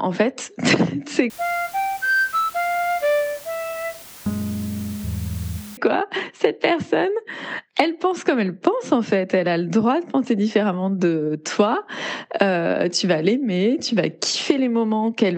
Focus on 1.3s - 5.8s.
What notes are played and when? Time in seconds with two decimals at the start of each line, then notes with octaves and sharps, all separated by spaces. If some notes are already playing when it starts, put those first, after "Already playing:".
1.39 F5
1.73 G5
2.02 G6
2.33 E6
2.54 F5
3.01 D5
3.46 E5
4.26 F#2 A#2 G#3
5.03 E2 G#2 G3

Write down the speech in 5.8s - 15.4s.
quoi cette personne? Elle pense comme elle pense en fait. Elle a le droit de penser différemment de toi. Euh, tu vas l'aimer, tu vas kiffer les moments qu'elle